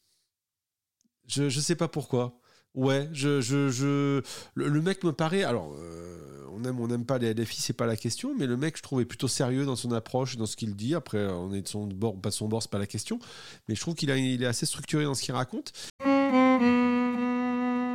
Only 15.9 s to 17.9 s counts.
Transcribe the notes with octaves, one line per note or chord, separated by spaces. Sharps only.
C#4
C4
B3
B3